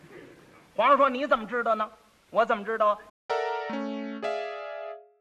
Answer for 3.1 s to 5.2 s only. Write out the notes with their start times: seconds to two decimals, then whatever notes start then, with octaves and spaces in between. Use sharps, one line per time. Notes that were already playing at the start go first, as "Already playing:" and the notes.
3.30 A4 A#4 D5 E5 F#5 A#5
3.69 A3 C#4
4.23 G#4 D5 E5 F5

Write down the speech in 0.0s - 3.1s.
皇上说：“你怎么知道呢？”我怎么知道？